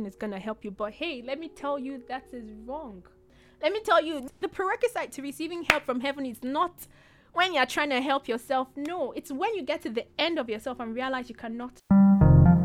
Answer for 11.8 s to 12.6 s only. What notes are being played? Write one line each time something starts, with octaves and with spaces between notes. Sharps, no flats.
G3
F1 F2 C3 D#3
F3